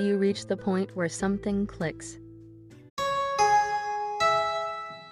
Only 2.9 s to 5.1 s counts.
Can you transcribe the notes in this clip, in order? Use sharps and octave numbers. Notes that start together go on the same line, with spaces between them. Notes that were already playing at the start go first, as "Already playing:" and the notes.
C#5
G#4
E5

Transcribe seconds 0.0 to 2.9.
you reach the point where something clicks.